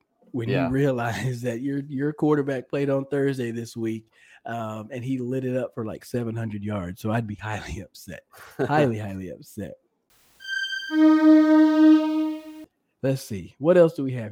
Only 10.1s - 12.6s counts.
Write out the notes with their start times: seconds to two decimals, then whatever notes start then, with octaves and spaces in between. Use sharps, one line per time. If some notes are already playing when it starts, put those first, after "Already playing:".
10.39 G6
10.88 D#4